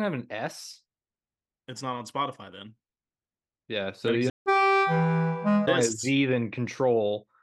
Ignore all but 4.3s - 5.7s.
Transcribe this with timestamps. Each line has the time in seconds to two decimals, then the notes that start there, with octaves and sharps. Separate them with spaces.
4.48 G4
4.89 E3
5.45 G#3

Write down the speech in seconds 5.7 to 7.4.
only have exists. Z then Control,